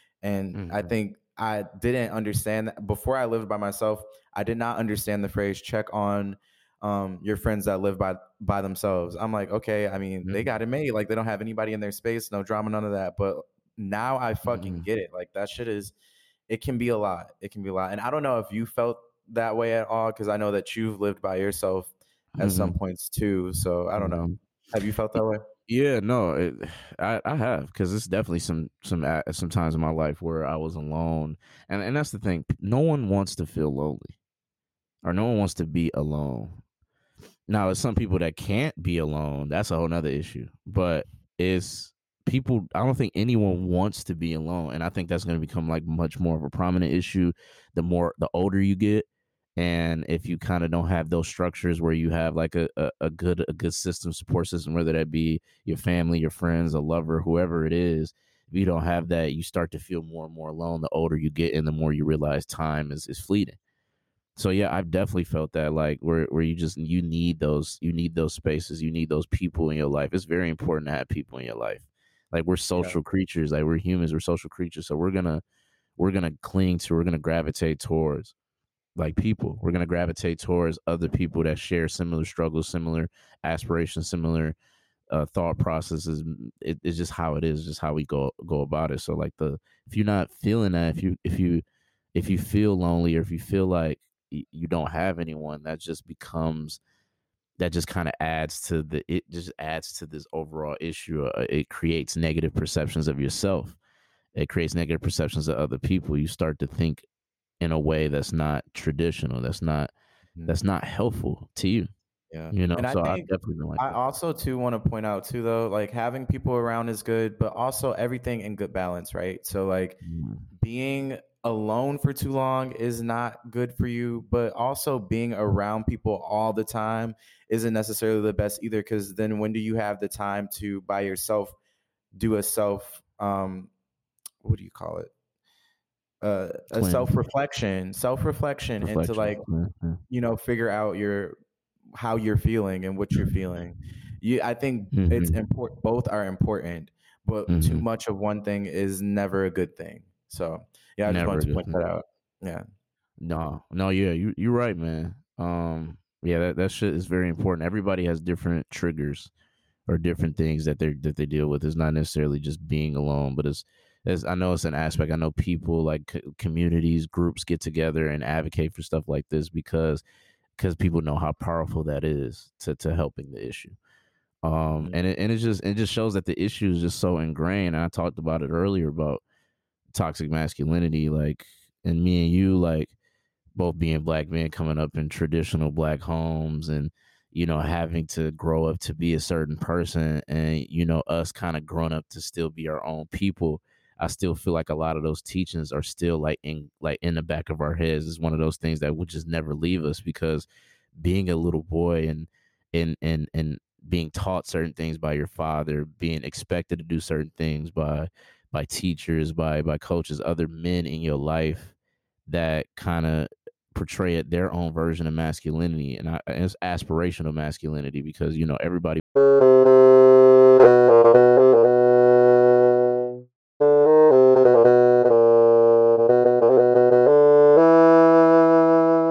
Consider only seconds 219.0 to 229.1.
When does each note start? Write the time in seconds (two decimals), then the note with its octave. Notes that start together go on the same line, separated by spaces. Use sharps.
219.16 C#3
219.40 C3
219.65 C3
220.59 C3
220.64 B2
220.89 A#2
221.04 A#2
221.14 B2
221.38 C3
221.54 A#2
221.63 B2
223.60 D3
223.86 D#3
224.11 C3
224.36 C3
224.45 B2
224.55 A#2
224.64 B2
225.04 B2
225.10 A#2
225.98 A#2
226.08 B2
226.25 B2
226.41 A#2
226.50 C3
226.58 B2
226.75 B2
226.91 B2
227.07 D3
227.57 E3